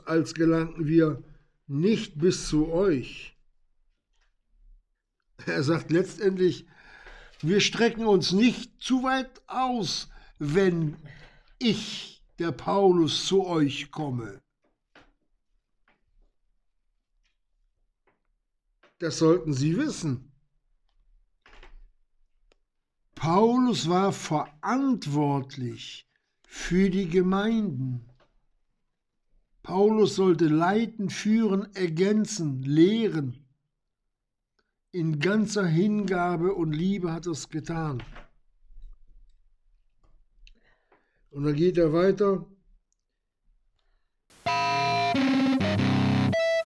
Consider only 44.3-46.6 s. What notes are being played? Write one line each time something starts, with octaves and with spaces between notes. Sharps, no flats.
F5 B5
C4 C#4
G2 D#5
G2 C3
E5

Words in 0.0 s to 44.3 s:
als gelangten wir nicht bis zu euch. Er sagt letztendlich, wir strecken uns nicht zu weit aus, wenn ich, der Paulus, zu euch komme. Das sollten Sie wissen. Paulus war verantwortlich für die Gemeinden. Paulus sollte leiten, führen, ergänzen, lehren. In ganzer Hingabe und Liebe hat er es getan. Und dann geht er weiter.